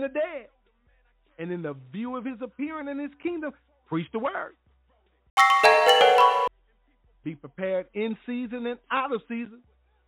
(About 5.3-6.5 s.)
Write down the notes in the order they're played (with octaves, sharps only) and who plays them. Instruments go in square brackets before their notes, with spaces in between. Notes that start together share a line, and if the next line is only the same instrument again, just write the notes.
[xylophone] G5 C#6 E6 A#6 C7
C#6
A4 D#5 F5 G#5 A#5 G#6
B4 G5 A6 F#7
A#4 C#5 F#5 G#5
B5 C#6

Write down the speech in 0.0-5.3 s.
the dead. and in the view of his appearing in his kingdom, preach the word.